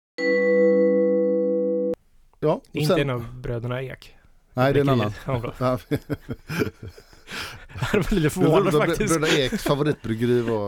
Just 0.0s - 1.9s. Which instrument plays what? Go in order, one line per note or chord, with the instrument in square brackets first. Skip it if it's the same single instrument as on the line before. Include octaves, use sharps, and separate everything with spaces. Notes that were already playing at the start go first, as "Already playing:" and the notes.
[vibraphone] G3 C#4 E4 B4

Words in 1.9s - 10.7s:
Det är och inte sen- en av bröderna Ek. Nej, det är en annan. Jag var lite förvånad faktiskt. Bröderna Eks favoritbryggeri var...